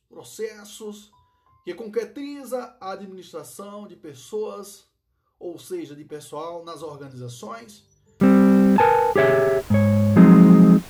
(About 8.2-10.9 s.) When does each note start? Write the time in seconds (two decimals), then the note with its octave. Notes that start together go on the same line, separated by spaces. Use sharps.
8.21 G3 C4
8.78 A#4 B4 G#5 A5
9.16 G4 G#4 C#5 E5
9.70 G#2 C#5
10.16 F3 F#3 G#3 C4 D#4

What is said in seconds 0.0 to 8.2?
processos que concretiza a administração de pessoas, ou seja, de pessoal nas organizações,